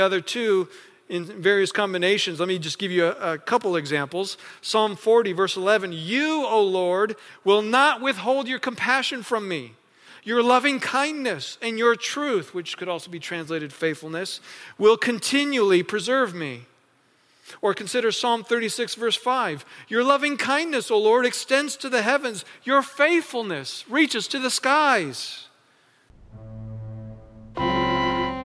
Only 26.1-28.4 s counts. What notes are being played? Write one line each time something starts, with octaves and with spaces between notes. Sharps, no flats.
A2
C#2 C#3 F#3 C4 F4 B5